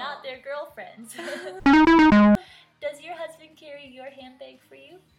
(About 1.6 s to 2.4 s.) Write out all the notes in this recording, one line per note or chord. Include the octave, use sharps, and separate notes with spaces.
C#4
D#4
E4
D#4
G#3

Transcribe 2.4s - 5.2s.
Does your husband carry your handbag for you?